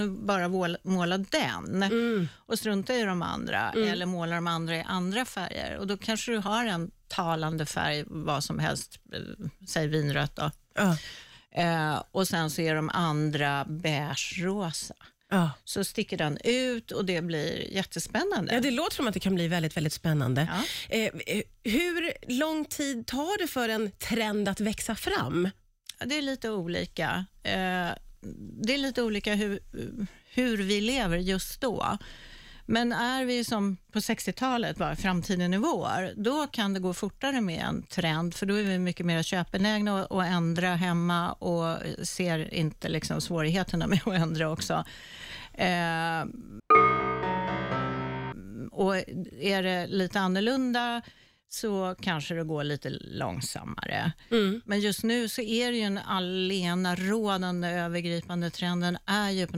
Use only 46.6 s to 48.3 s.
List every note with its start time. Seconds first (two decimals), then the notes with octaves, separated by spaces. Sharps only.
46.70 A4
46.75 C2 G4
46.99 C2
47.23 F#3
47.47 C2
47.71 C3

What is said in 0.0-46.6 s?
du bara måla, den och strunta i de andra, eller måla de andra i andra färger. Och då kanske du har en talande färg, vad som helst, eh, säg vinrött då. Ja. Eh, och sen så är de andra beige-rosa. Ja. Så sticker den ut och det blir jättespännande. Ja, det låter som att det kan bli väldigt, väldigt spännande. Ja. Eh, eh, hur lång tid tar det för en trend att växa fram? Det är lite olika. Eh, det är lite olika hur, hur vi lever just då. Men är vi som på 60-talet, bara framtiden är vår, då kan det gå fortare med en trend, för då är vi mycket mer köpbenägna att ändra hemma och ser inte liksom svårigheterna med att ändra också. Eh,